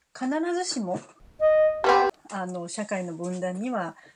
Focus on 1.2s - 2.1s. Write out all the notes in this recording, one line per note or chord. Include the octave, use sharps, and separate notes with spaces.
D#5
G3 B3 C4 G4